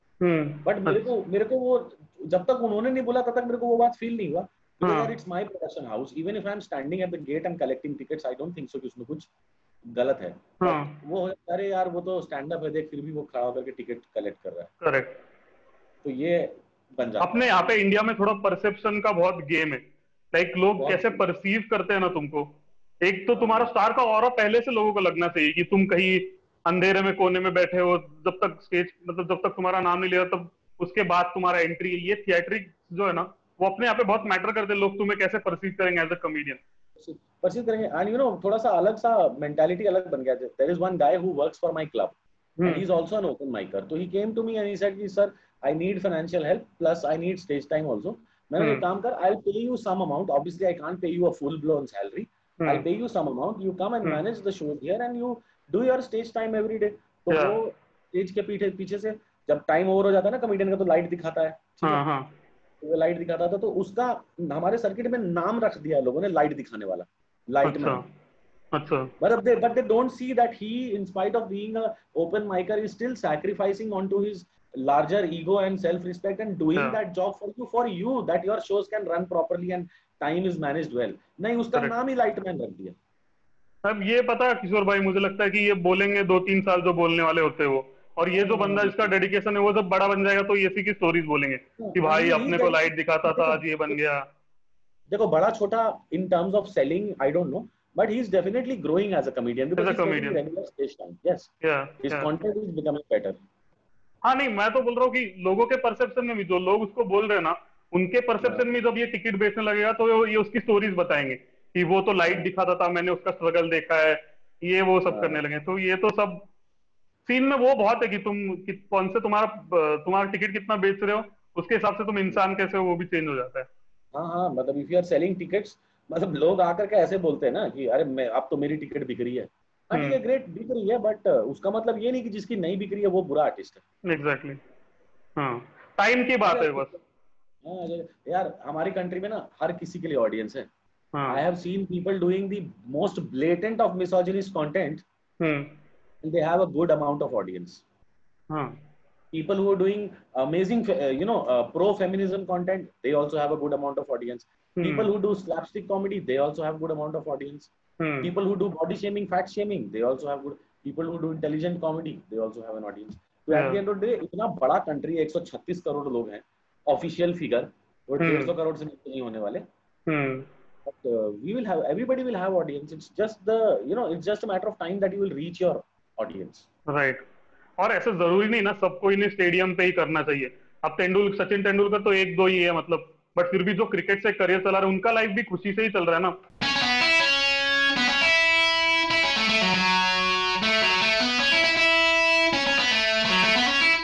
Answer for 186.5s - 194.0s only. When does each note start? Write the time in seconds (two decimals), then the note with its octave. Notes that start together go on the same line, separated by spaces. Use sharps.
186.63 C#4
186.76 C#4
186.82 B3
187.01 E4
187.20 C#4
187.97 B3
188.08 C#4
188.21 E4
189.11 E4
189.23 C#4
189.36 A3
189.49 A3
189.61 F#3
189.74 F#3
190.63 A3
190.82 F#3
191.01 A3
191.20 B3
191.40 C#4
191.52 E4
191.65 E4
191.77 E4
192.53 C#4
192.67 C#4
192.79 B3
192.92 A3
193.25 A3
193.30 F#3
193.43 A3
193.56 B3
193.68 C#4
193.81 E4